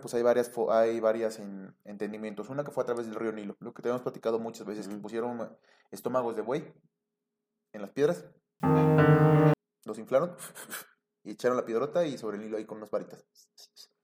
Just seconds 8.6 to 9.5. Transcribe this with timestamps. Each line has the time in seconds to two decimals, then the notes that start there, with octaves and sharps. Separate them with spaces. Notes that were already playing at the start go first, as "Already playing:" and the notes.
8.63 F2 D#3
8.98 D3
9.34 D4